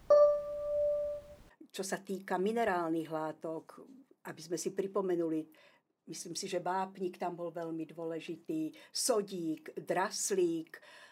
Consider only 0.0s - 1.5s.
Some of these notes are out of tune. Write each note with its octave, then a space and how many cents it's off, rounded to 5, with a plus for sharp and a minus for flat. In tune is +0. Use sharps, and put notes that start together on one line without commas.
D5 +0